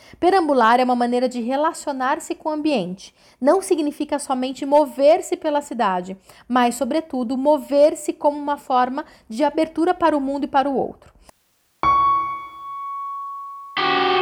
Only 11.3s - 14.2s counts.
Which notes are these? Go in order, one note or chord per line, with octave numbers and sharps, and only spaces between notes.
C#6
F#4 G4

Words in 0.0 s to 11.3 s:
Perambular é uma maneira de relacionar-se com o ambiente. Não significa somente mover-se pela cidade, mas, sobretudo, mover-se como uma forma de abertura para o mundo e para o outro.